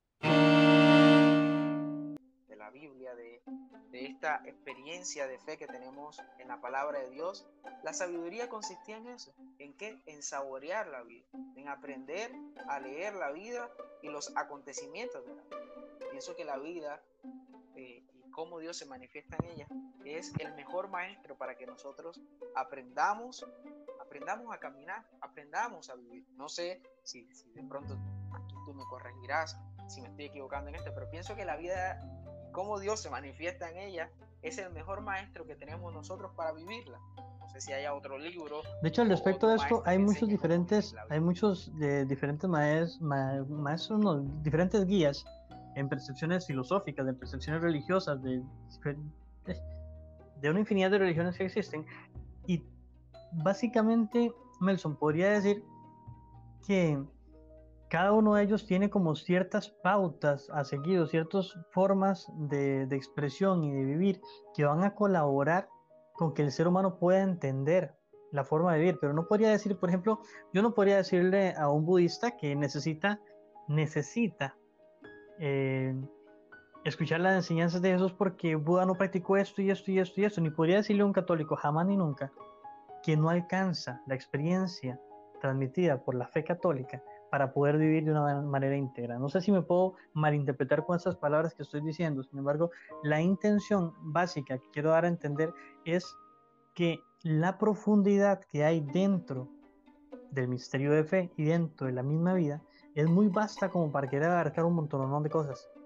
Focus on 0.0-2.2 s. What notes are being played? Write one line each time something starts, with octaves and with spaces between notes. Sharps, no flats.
D#3 A#3 D4